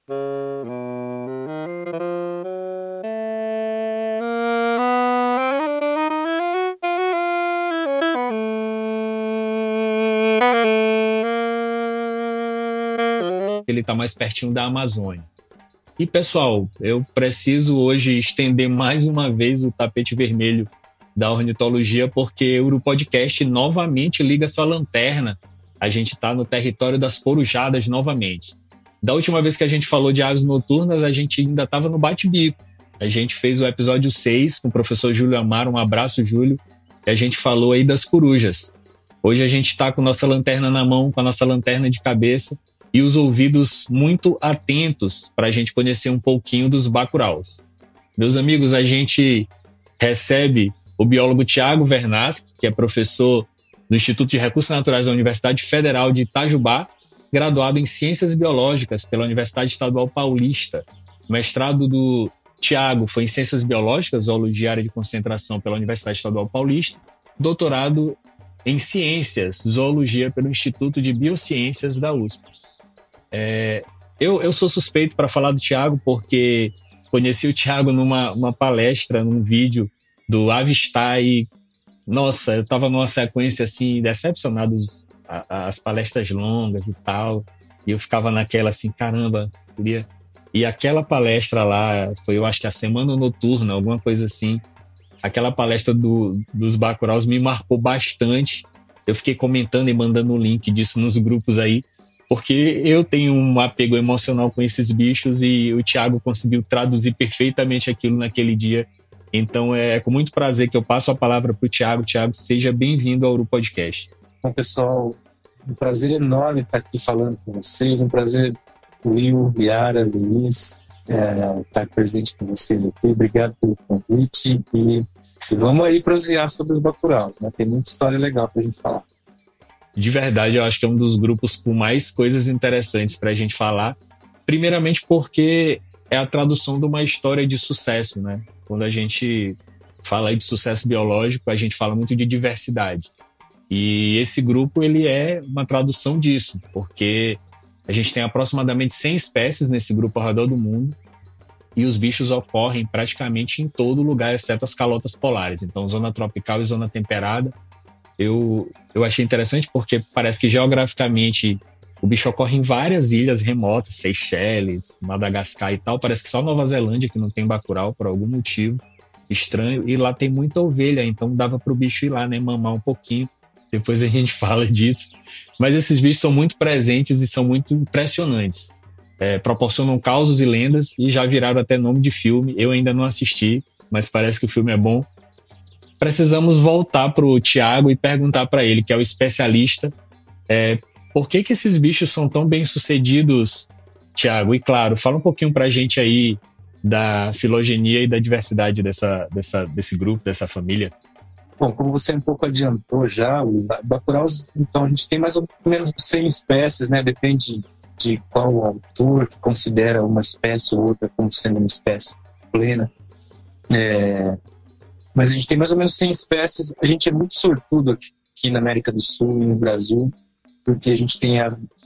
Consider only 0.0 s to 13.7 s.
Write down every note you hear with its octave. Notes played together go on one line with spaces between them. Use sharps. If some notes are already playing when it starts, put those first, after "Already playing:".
C#3
A#2
B2
C3
D#3
F3
F3
E3
F3
F#3
A3
A#3
B3
C4
C#4
D#4
D4
D4
D#4
D#4
E4
F4
F#4
F4
F#4
F4
E4
C#4
E4
B3
A3
B3
A#3
A3
A#3
A#3
F3
F#3
G3
G#3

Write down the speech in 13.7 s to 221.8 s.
ele está mais pertinho da Amazônia. E, pessoal, eu preciso hoje estender mais uma vez o tapete vermelho da ornitologia, porque o Podcast novamente liga sua lanterna. A gente está no território das corujadas novamente. Da última vez que a gente falou de aves noturnas, a gente ainda estava no bate-bico. A gente fez o episódio 6 com o professor Júlio Amaro, um abraço, Júlio, e a gente falou aí das corujas. Hoje a gente está com nossa lanterna na mão, com a nossa lanterna de cabeça e os ouvidos muito atentos para a gente conhecer um pouquinho dos bacuraus. Meus amigos, a gente recebe o biólogo Tiago Vernaschi, que é professor do Instituto de Recursos Naturais da Universidade Federal de Itajubá, graduado em Ciências Biológicas pela Universidade Estadual Paulista. O mestrado do Tiago foi em Ciências Biológicas, zoologia área de concentração pela Universidade Estadual Paulista. Doutorado em Ciências, Zoologia pelo Instituto de Biociências da USP. É, eu, eu sou suspeito para falar do Tiago porque conheci o Tiago numa palestra, num vídeo do avistar e nossa, eu tava numa sequência assim decepcionado as palestras longas e tal, e eu ficava naquela assim, caramba, queria e aquela palestra lá foi, eu acho que a semana noturna, alguma coisa assim. Aquela palestra do, dos Bacuraus me marcou bastante. Eu fiquei comentando e mandando o link disso nos grupos aí, porque eu tenho um apego emocional com esses bichos e o Thiago conseguiu traduzir perfeitamente aquilo naquele dia então é com muito prazer que eu passo a palavra para o Tiago. Tiago, seja bem-vindo ao Uru Podcast. Bom, pessoal, um prazer enorme estar aqui falando com vocês. Um prazer, Will, Liara, Luiz, é, estar presente com vocês aqui. Obrigado pelo convite e, e, vamos aí prosear sobre os bacuraus. Né? Tem muita história legal para a gente falar. De verdade, eu acho que é um dos grupos com mais coisas interessantes para a gente falar. Primeiramente porque é a tradução de uma história de sucesso, né? Quando a gente fala de sucesso biológico, a gente fala muito de diversidade. E esse grupo ele é uma tradução disso, porque a gente tem aproximadamente 100 espécies nesse grupo ao redor do mundo e os bichos ocorrem praticamente em todo lugar, exceto as calotas polares. Então, zona tropical e zona temperada. Eu, eu achei interessante porque parece que geograficamente o bicho ocorre em várias ilhas remotas, Seychelles, Madagascar e tal. Parece que só Nova Zelândia que não tem bacurau por algum motivo estranho. E lá tem muita ovelha, então dava para o bicho ir lá, né, mamar um pouquinho. Depois a gente fala disso. Mas esses bichos são muito presentes e são muito impressionantes. É, proporcionam causos e lendas e já viraram até nome de filme. Eu ainda não assisti, mas parece que o filme é bom. Precisamos voltar para o Tiago e perguntar para ele, que é o especialista, é, por que, que esses bichos são tão bem sucedidos, Tiago? E claro, fala um pouquinho para a gente aí da filogenia e da diversidade dessa, dessa, desse grupo, dessa família. Bom, como você um pouco adiantou já, o Bacurau, então a gente tem mais ou menos 100 espécies, né? Depende de qual autor que considera uma espécie ou outra como sendo uma espécie plena. É, mas a gente tem mais ou menos 100 espécies. A gente é muito sortudo aqui, aqui na América do Sul e no Brasil, porque a gente tem a,